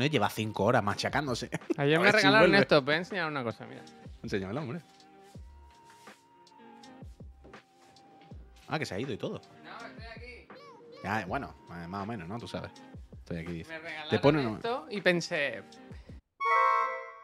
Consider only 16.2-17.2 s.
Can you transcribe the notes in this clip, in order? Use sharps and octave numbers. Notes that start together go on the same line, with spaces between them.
A#4 C5 E5 C#6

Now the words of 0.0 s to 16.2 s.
Y lleva cinco horas machacándose. Ayer me si regalaron esto. Voy a enseñar una cosa, mira. Enséñamelo, hombre. Ah, que se ha ido y todo. No, estoy aquí. Ya, bueno, eh, más o menos, ¿no? Tú sabes. Estoy aquí, dice. Me regalaron Te ponen- esto y pensé.